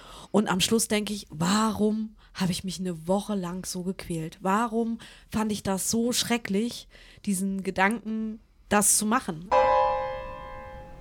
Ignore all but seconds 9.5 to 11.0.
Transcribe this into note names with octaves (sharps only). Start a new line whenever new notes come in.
C5 D5 G#5 B5